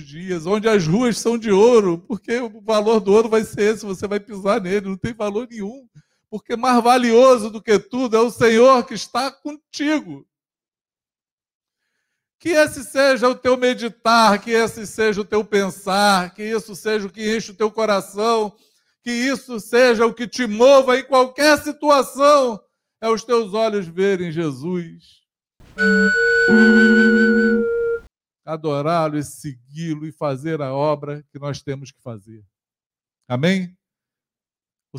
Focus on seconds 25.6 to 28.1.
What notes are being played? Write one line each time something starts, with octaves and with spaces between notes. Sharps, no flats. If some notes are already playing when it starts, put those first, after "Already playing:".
G3 A4 F#6
A#4
A3 A#3 F#4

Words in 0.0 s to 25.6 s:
dias, onde as ruas são de ouro, porque o valor do ouro vai ser esse, você vai pisar nele, não tem valor nenhum, porque mais valioso do que tudo é o Senhor que está contigo. Que esse seja o teu meditar, que esse seja o teu pensar, que isso seja o que enche o teu coração, que isso seja o que te mova em qualquer situação, é os teus olhos verem Jesus,